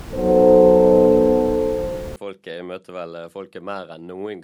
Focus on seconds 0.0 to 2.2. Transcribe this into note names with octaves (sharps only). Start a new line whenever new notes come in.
B2 F#3 B3 D#4 A4 C5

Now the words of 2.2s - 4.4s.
folket. Jeg møter vel folket mer enn noen